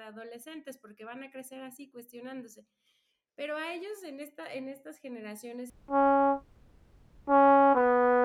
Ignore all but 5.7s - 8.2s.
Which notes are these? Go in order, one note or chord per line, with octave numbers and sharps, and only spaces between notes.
C#4
C#4
B3